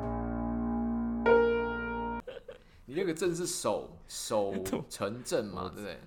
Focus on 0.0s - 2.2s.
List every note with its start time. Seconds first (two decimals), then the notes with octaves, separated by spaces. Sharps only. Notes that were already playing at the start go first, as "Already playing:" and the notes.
Already playing: A#1 A#2
1.26 A#4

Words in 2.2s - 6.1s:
你那个镇是守守城镇嘛，对不对？